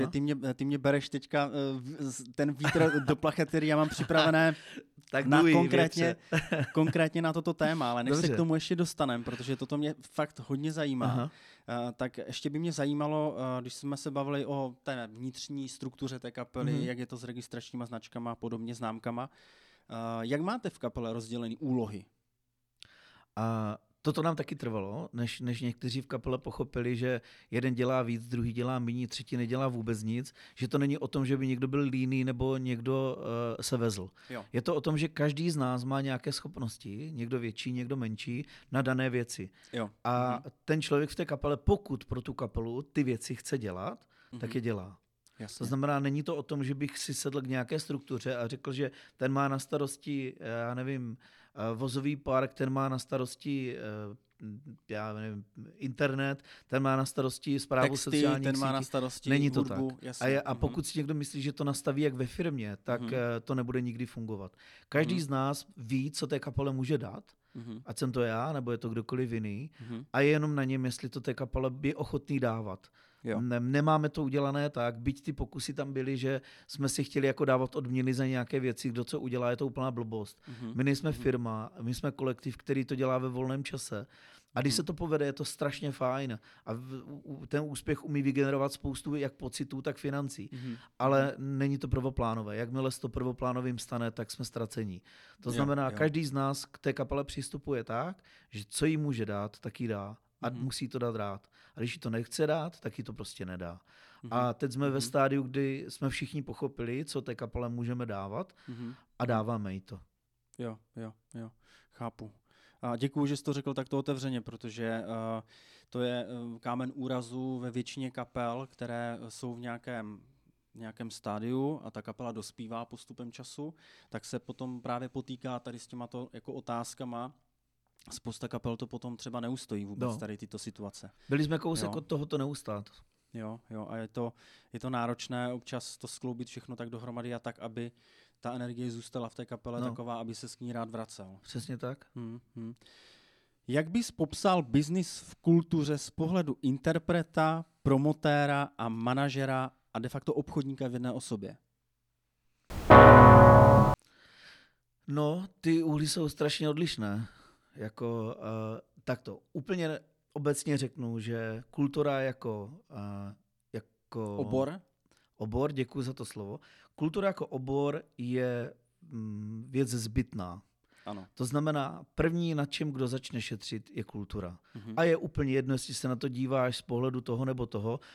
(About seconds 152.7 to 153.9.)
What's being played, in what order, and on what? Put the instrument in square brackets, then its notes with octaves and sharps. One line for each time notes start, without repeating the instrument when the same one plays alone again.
[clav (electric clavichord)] C#2 G#2 B2 F#3 G#3 D4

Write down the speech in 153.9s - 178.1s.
No, ty úhly jsou strašně odlišné. Jako, uh, takto, úplně obecně řeknu, že kultura jako, jako Obor? obor, děkuji za to slovo, kultura jako obor je mm, věc zbytná. Ano. To znamená, první, na čem kdo začne šetřit, je kultura. Mhm. A je úplně jedno, jestli se na to díváš z pohledu toho nebo toho.